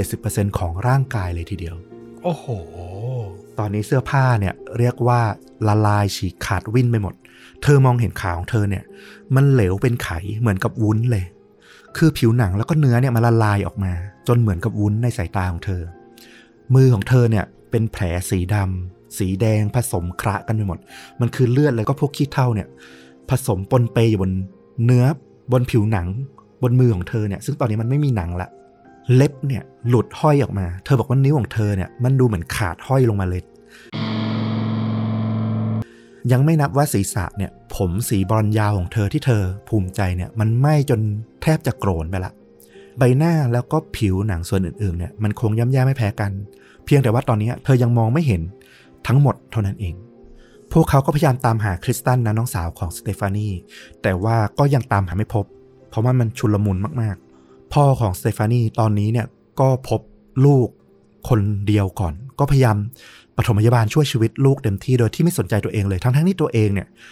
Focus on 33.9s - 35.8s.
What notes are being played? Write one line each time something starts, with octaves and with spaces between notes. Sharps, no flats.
A2 D#3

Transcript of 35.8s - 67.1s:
ยังไม่นับว่าศีรษะเนี่ย ผมสีบรอนยาวของเธอที่เธอภูมิใจเนี่ย มันไหม้จนแทบจะโกรนไปละใบหน้าแล้วก็ผิวหนังส่วนอื่นๆเนี่ยมันคงย่ำแย่ไม่แพ้กันเพียงแต่ว่าตอนนี้เธอยังมองไม่เห็นทั้งหมดเท่านั้นเองพวกเขาก็พยายามตามหาคริสตันนะน้องสาวของสเตฟานีแต่ว่าก็ยังตามหาไม่พบเพราะว่ามันชุลมุนมากๆ พ่อของสเตฟานีตอนนี้เนี่ยก็พบลูกคนเดียวก่อน ก็พยายามปฐมพยาบาลช่วยชีวิตลูกเต็มที่โดยที่ไม่สนใจตัวเองเลย ทั้งทั้งที่ตัวเองเนี่ย